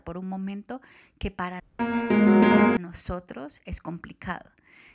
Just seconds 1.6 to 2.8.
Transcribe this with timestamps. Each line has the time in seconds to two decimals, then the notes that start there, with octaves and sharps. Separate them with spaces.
1.79 A#3
2.10 G#3
2.26 F#3
2.42 G#3
2.51 A#3
2.57 G#3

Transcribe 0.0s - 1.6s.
por un momento que para